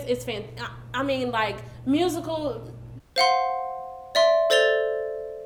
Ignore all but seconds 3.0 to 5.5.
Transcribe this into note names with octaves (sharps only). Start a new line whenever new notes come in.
C5 F5 F#5 C6
D5 E5 C6
A4 C5 D5 A6 F7 G7